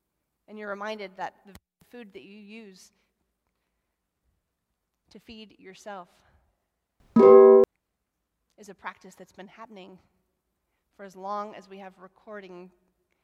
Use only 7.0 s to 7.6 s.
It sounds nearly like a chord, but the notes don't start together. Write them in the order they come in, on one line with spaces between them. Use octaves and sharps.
A#3 G4 B4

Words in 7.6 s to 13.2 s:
is a practice that's been happening for as long as we have recording